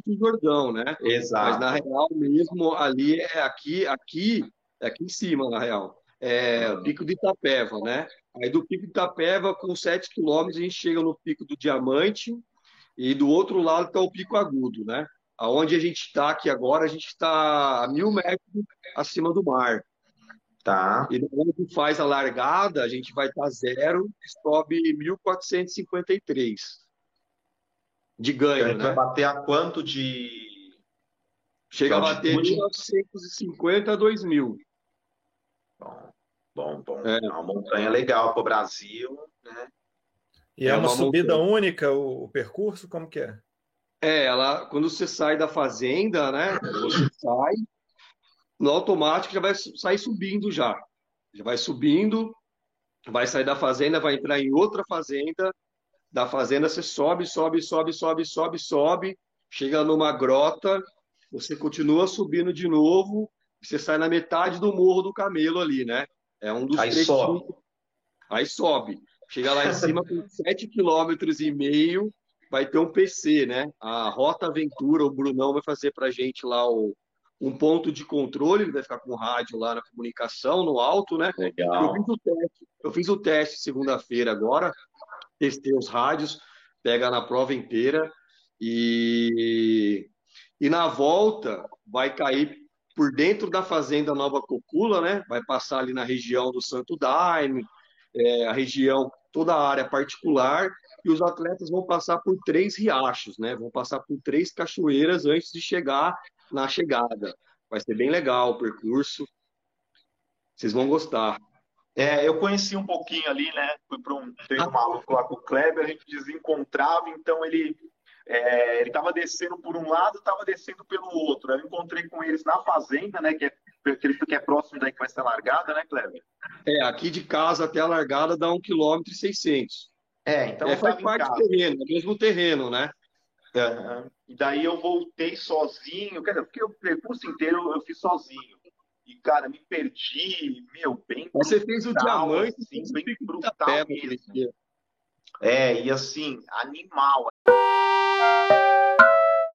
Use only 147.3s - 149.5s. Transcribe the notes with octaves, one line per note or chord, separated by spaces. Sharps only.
G4 B4 A#5
F5 A#5
C#5 D#5 G5
E5 C6 F6 F#6